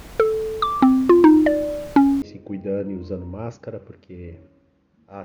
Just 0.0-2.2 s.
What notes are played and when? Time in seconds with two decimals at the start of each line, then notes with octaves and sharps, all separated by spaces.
0.20 A4
0.62 D6
0.82 C4
1.09 F4
1.24 D#4
1.46 D5
1.96 C#4